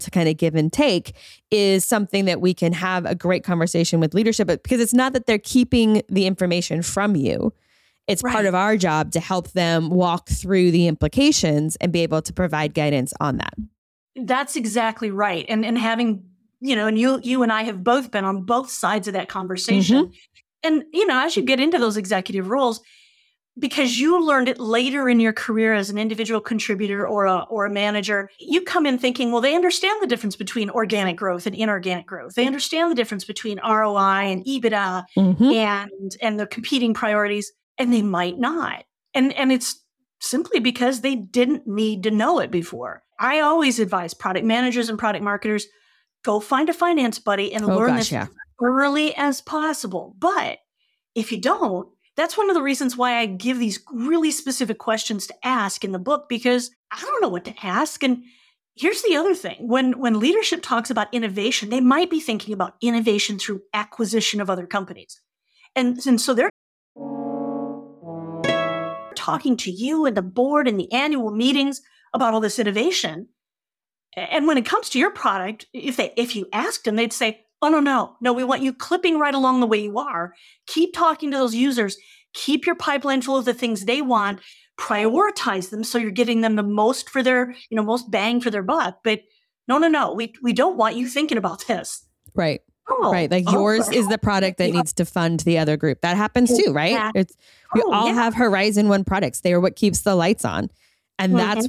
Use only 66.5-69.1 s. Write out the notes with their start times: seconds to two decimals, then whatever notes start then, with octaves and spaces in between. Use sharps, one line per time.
66.98 D3 A#3 C#4
68.03 G#2 E3
68.44 C#5 E5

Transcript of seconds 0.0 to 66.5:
to kind of give and take is something that we can have a great conversation with leadership because it's not that they're keeping the information from you. It's right. part of our job to help them walk through the implications and be able to provide guidance on that. That's exactly right. And and having, you know, and you you and I have both been on both sides of that conversation. Mm-hmm. And you know, as you get into those executive roles, because you learned it later in your career as an individual contributor or a, or a manager, you come in thinking, well, they understand the difference between organic growth and inorganic growth. They understand the difference between ROI and EBITDA mm-hmm. and, and the competing priorities, and they might not. And, and it's simply because they didn't need to know it before. I always advise product managers and product marketers go find a finance buddy and Oh, learn gosh, this yeah. early as possible. But if you don't, that's one of the reasons why I give these really specific questions to ask in the book because I don't know what to ask. And here's the other thing when, when leadership talks about innovation, they might be thinking about innovation through acquisition of other companies. And, and so they're